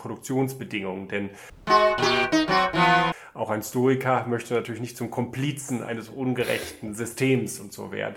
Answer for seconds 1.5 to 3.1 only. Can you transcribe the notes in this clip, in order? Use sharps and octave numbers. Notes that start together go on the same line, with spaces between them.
G#3 F#4
A#2 G4
D#4
F#3 C4 F#4
E3 F3 B3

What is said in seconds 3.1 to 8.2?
auch ein Stoiker möchte natürlich nicht zum Komplizen eines ungerechten Systems und so werden.